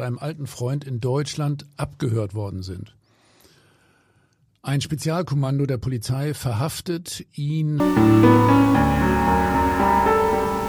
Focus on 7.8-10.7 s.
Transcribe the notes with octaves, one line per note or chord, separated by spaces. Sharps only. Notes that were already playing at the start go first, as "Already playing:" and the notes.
Already playing: F#3 D4
A2
B3
C#4
D2
F#3
F#2
F#2
G3
A4
G3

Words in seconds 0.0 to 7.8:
einem alten Freund in Deutschland abgehört worden sind. Ein Spezialkommando der Polizei verhaftet ihn